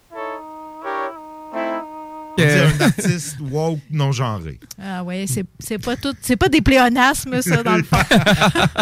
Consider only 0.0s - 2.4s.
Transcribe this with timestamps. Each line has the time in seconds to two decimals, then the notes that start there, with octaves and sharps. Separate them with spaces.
0.12 D#4 E4 A4 C#5
0.83 D4 E4 G4 A#4 C#5
1.17 D#4
1.53 A3 C4 E4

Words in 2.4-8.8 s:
Euh, un artiste woke non genré. Ah ouais, c'est, c'est pas tout, c'est pas des pléonasmes, ça, dans le fond.